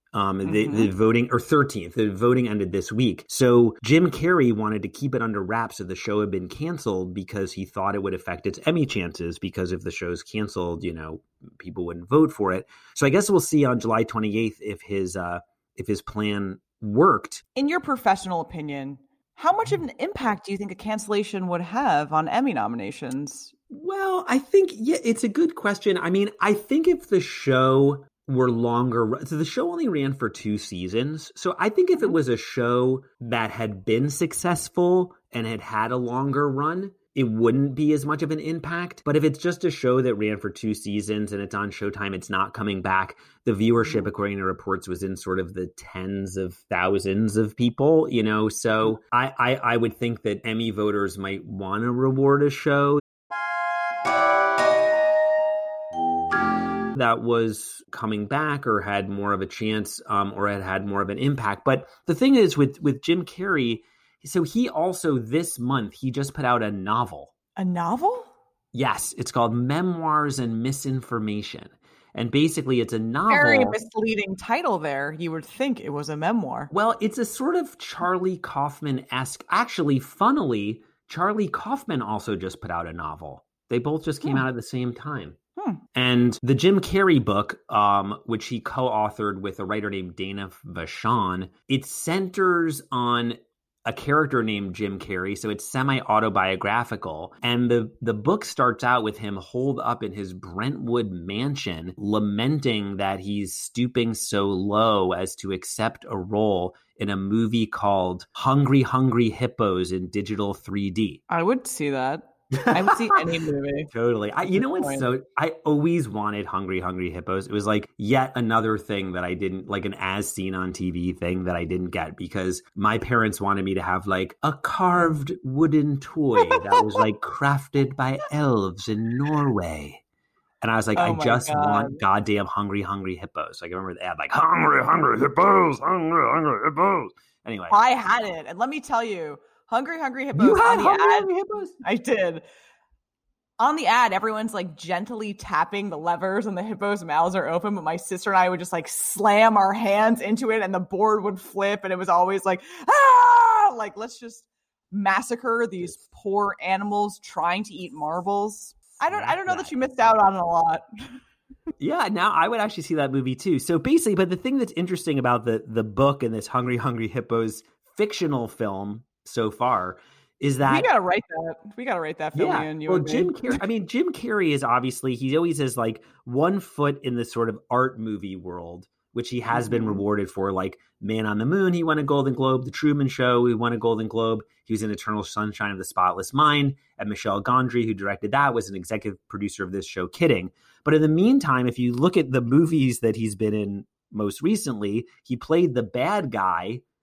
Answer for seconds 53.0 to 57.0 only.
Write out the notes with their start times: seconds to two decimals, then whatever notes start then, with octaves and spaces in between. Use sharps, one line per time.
53.31 F5 G#5 C6
54.05 E4 G4 C#5 D5 F#5
54.58 D#5 G#5
54.92 A#5
55.93 E2 G5
56.31 F1 A3 G4 D6 F6 G#6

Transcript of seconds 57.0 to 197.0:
that was coming back or had more of a chance um, or had had more of an impact. But the thing is with with Jim Carrey, so he also this month he just put out a novel. A novel? Yes, it's called Memoirs and Misinformation. And basically, it's a novel. Very misleading title there. You would think it was a memoir. Well, it's a sort of Charlie Kaufman esque. Actually, funnily, Charlie Kaufman also just put out a novel. They both just came hmm. out at the same time. Hmm. And the Jim Carrey book, um, which he co authored with a writer named Dana Vachon, it centers on a character named Jim Carrey, so it's semi autobiographical. And the, the book starts out with him holed up in his Brentwood mansion, lamenting that he's stooping so low as to accept a role in a movie called Hungry Hungry Hippos in digital 3D. I would see that. I would see any movie. totally. I, you know what's so? I always wanted Hungry Hungry Hippos. It was like yet another thing that I didn't like an as seen on TV thing that I didn't get because my parents wanted me to have like a carved wooden toy that was like crafted by elves in Norway. And I was like, oh I just God. want goddamn hungry, hungry hippos. Like I remember the ad, like hungry, hungry hippos, hungry, hungry hippos. Anyway, I had it, and let me tell you, Hungry Hungry Hippos. You had Hungry ad, Hungry Hippos? I did. On the ad, everyone's like gently tapping the levers and the hippos' mouths are open, but my sister and I would just like slam our hands into it and the board would flip and it was always like, ah, like let's just massacre these poor animals trying to eat marbles. I don't I don't know that you missed out on a lot. yeah, now I would actually see that movie too. So basically, but the thing that's interesting about the the book and this Hungry Hungry Hippos fictional film so far is that we gotta write that. We gotta write that. Yeah. In, well, Jim Carrey. I mean, Jim Carrey is obviously he always has like one foot in the sort of art movie world, which he has mm-hmm. been rewarded for. Like Man on the Moon, he won a Golden Globe. The Truman Show, he won a Golden Globe. He was in Eternal Sunshine of the Spotless Mind. And Michel Gondry, who directed that, was an executive producer of this show. Kidding. But in the meantime, if you look at the movies that he's been in most recently, he played the bad guy